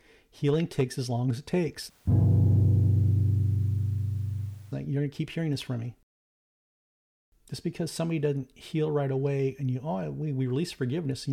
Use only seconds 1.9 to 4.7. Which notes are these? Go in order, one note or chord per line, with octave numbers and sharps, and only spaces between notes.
G2 B2 D#3 E3